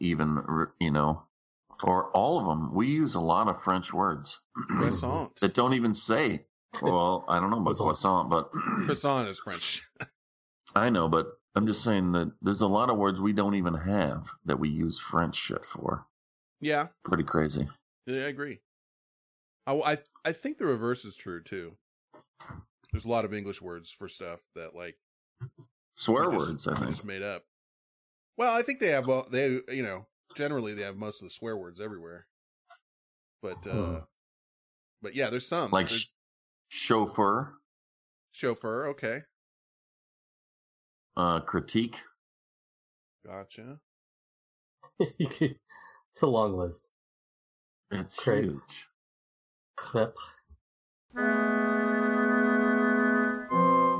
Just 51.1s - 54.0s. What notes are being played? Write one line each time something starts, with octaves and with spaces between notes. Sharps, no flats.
G#3 A3 B3
B2 F3 C4 C6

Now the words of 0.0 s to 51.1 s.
Even you know, or all of them. We use a lot of French words Croissant. that don't even say. Well, I don't know about croissant, but Croissant is French. I know. But I'm just saying that there's a lot of words we don't even have that we use French shit for. yeah, Pretty crazy. yeah, I agree. I, I, I think the reverse is true too. There's a lot of English words for stuff that like Swear just- words, I think. just made up. Well, I think they have. Well, they you know generally they have most of the swear words everywhere. But uh Hmm. but yeah, there's some Like There's sh- chauffeur, chauffeur. Okay, uh, critique. gotcha. it's a long list. It's Crepe. huge. Crepe.